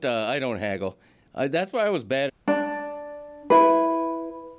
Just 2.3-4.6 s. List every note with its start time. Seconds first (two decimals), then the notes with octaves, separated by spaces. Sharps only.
2.48 D4
3.50 E4 B4